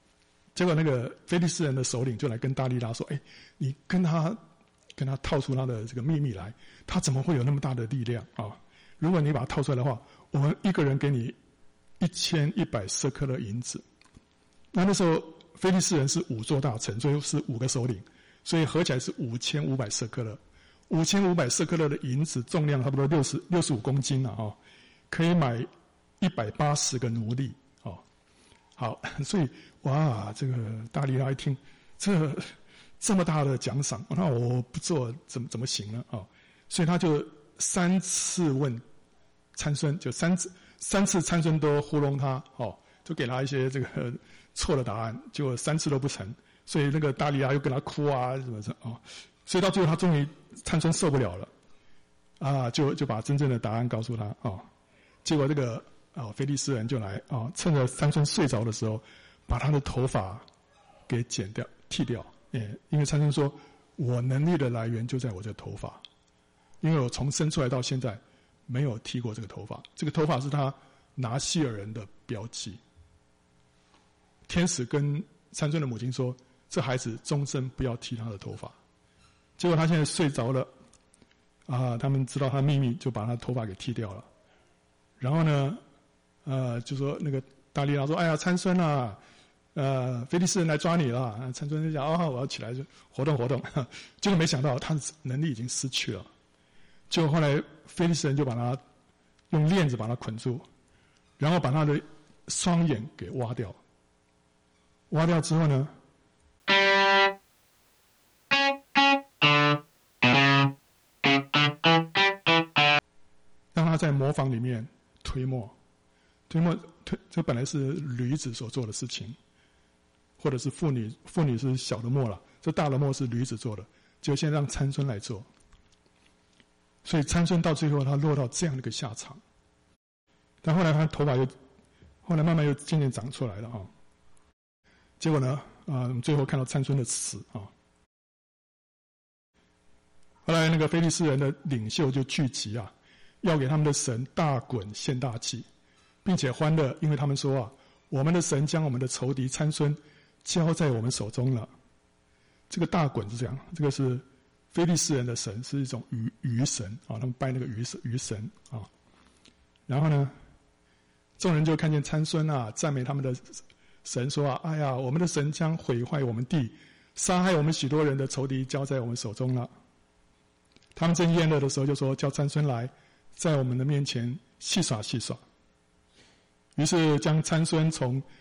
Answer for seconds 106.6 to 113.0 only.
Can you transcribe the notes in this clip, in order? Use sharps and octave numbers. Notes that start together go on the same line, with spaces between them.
G3
C#4
C#4
D3
B2
C#3
C#3
D3
E3
G3
E3
D3